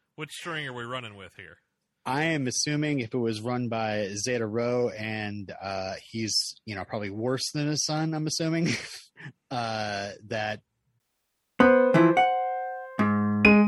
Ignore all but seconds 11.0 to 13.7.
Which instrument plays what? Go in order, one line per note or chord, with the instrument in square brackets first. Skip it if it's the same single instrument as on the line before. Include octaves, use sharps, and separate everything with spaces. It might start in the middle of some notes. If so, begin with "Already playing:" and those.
[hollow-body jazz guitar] B3 [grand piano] C5
[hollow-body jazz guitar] E3 F3 E4
F#5
G#2
[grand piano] G#3 D#7